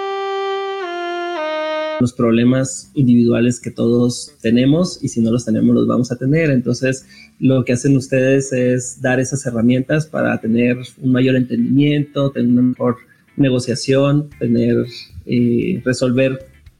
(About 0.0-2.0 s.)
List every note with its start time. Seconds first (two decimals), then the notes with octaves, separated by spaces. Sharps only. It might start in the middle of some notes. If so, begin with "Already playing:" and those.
Already playing: G4
0.82 F4
1.36 D#4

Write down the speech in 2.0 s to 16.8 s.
los problemas individuales que todos tenemos y si no los tenemos los vamos a tener. Entonces, lo que hacen ustedes es dar esas herramientas para tener un mayor entendimiento, tener una mejor negociación, tener, eh, resolver